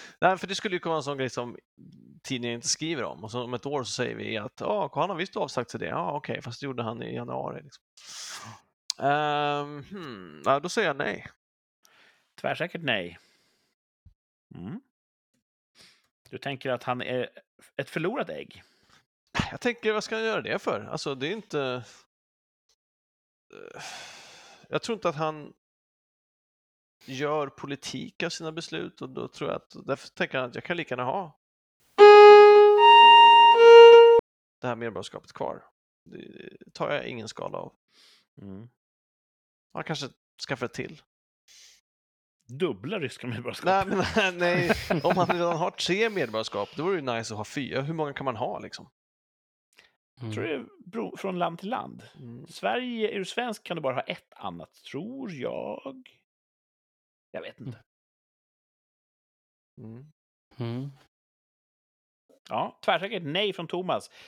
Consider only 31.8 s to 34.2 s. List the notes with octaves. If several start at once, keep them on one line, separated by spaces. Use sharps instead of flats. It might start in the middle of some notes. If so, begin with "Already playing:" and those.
G#4
A#5
A#4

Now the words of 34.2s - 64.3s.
det här medborgarskapet kvar. Det tar jag ingen skala av. Mm. Han kanske skaffar ett till. Dubbla ryska medborgarskap? Nej, men, nej, om han redan har tre medborgarskap, då vore det nice att ha fyra. Hur många kan man ha liksom? Mm. tror det beror från land till land. Mm. Sverige, är du svensk kan du bara ha ett annat, tror jag. Jag vet inte. Mm. Ja, tvärsäkert nej från Thomas.